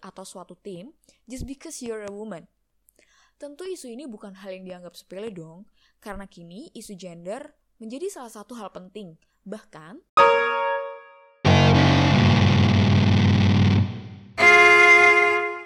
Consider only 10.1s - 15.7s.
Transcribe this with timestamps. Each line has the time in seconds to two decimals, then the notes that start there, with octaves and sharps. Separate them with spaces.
10.17 A#4 C#5 D#6
11.45 F#1 A#4 D#5
11.74 C#4 D#4
12.12 G2 A#2
14.38 F4 G#4